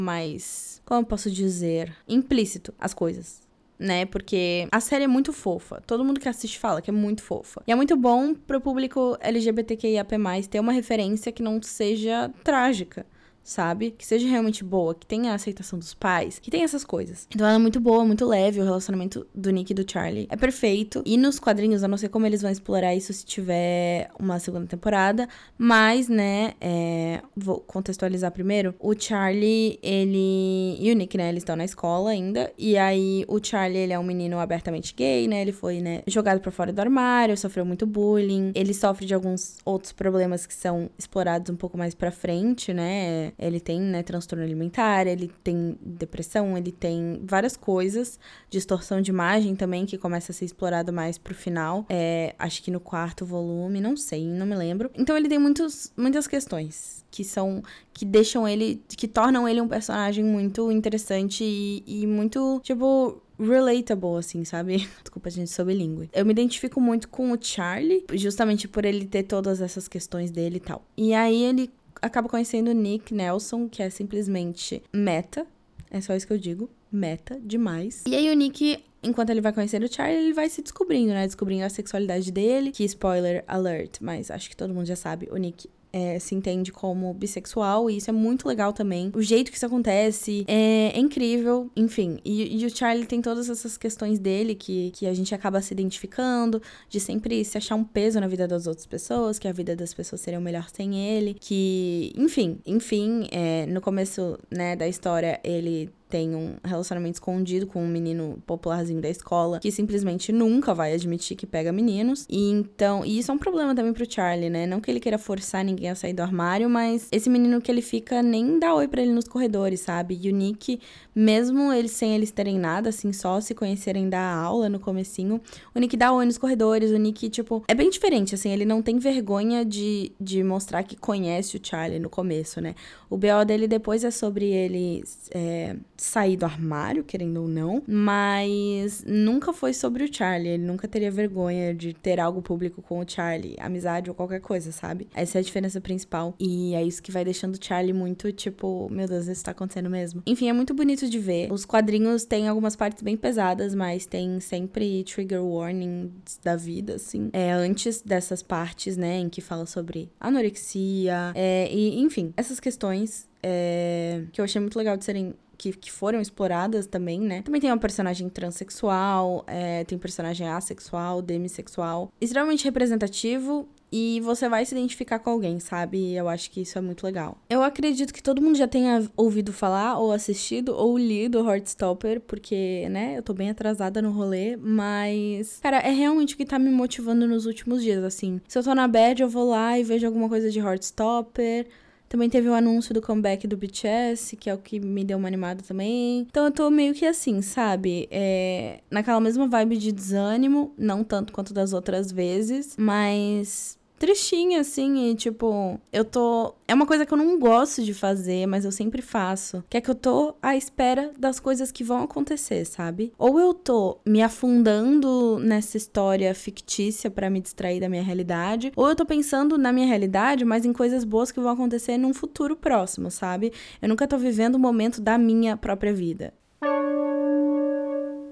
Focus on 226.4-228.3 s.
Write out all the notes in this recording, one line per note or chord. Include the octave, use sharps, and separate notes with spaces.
D4 C#5